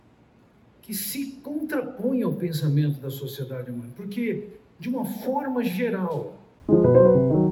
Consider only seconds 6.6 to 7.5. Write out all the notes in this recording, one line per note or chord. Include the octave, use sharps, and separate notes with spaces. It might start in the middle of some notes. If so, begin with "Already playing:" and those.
F3 G#3
B2 B4
F#3 C5
B4
C3
D#3 F#3